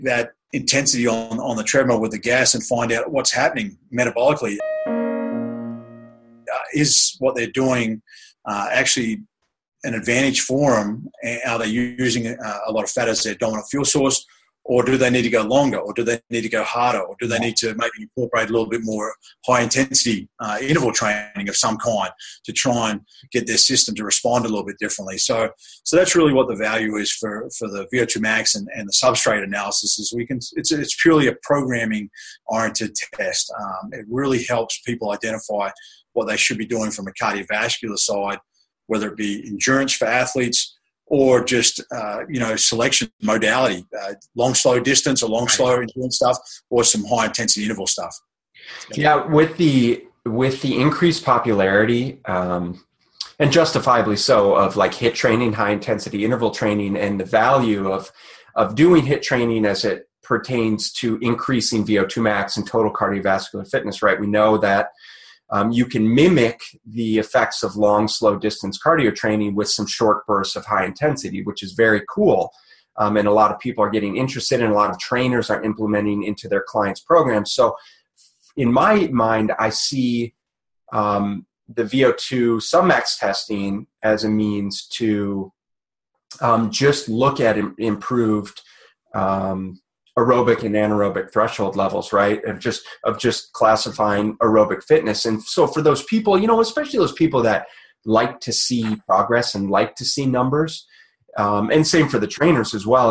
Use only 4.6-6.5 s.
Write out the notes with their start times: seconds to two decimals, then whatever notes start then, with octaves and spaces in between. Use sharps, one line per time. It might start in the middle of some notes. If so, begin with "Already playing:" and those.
Already playing: D#5
4.86 A#3 C#4
5.31 A#2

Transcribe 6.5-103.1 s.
Uh, is what they're doing uh, actually an advantage for them? Are they using uh, a lot of fat as their dominant fuel source? Or do they need to go longer, or do they need to go harder, or do they need to maybe incorporate a little bit more high intensity uh, interval training of some kind to try and get their system to respond a little bit differently. So, so that's really what the value is for for the VO2 max and, and the substrate analysis. Is we can it's it's purely a programming oriented test. Um, it really helps people identify what they should be doing from a cardiovascular side, whether it be endurance for athletes or just uh, you know selection modality, uh, long slow distance or long slow endurance stuff, or some high intensity interval stuff. Yeah, with the with the increased popularity, um, and justifiably so, of like HIIT training, high intensity interval training, and the value of of doing HIIT training as it pertains to increasing VO2 max and total cardiovascular fitness. Right, we know that um, you can mimic the effects of long, slow distance cardio training with some short bursts of high intensity, which is very cool. Um, and a lot of people are getting interested, and a lot of trainers are implementing into their clients' programs. So, in my mind, I see um, the VO2 submax testing as a means to um, just look at improved um, aerobic and anaerobic threshold levels right? Of just of just classifying aerobic fitness. And so for those people you know especially those people that like to see progress and like to see numbers um, and same for the trainers as well